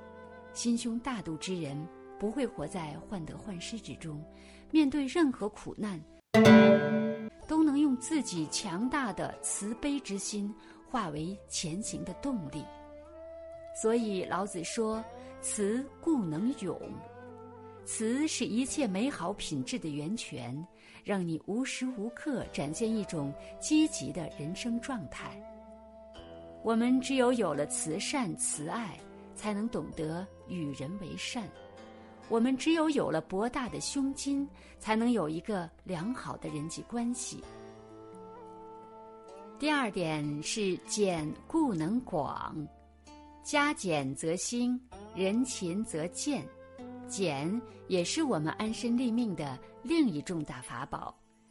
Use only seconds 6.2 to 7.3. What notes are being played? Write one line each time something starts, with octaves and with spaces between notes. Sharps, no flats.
A3
D3 G3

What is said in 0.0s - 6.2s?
心胸大度之人，不会活在患得患失之中，面对任何苦难，